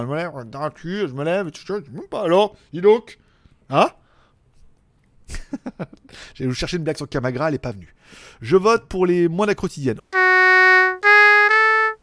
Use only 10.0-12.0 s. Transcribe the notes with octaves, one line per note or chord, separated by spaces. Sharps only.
F#4
G#4
A4